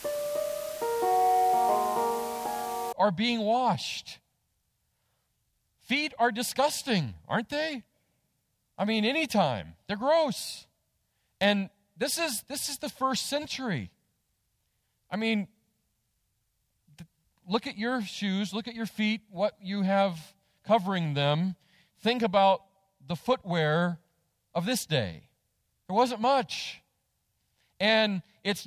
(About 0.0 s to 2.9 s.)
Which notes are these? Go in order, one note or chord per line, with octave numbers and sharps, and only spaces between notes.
D5
D#5
A#4
F#4
A#3
G#3
A#3
G#5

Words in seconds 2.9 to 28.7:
are being washed. Feet are disgusting, aren't they? I mean, anytime. They're gross. And this is this is the first century. I mean, look at your shoes, look at your feet, what you have covering them. Think about the footwear of this day. There wasn't much. And it's